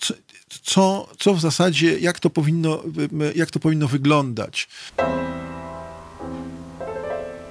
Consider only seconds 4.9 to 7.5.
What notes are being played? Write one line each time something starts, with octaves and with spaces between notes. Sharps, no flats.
E2 E3 G3 C4 C5 E5
E2 E3 C4
C5 E5
A4
C5
D5
C5 E5